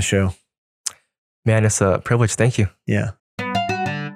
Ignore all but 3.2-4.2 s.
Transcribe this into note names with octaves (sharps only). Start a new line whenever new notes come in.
B3
F5
F#4
D3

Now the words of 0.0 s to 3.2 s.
show. man, it's a privilege. Thank you. Yeah.